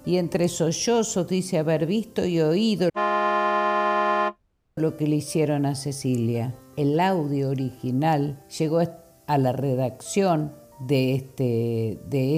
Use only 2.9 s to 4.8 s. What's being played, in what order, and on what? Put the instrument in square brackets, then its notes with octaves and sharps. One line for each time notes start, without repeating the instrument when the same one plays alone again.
[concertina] G#3 F4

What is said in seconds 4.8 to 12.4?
lo que le hicieron a Cecilia. El audio original llegó a la redacción de este, de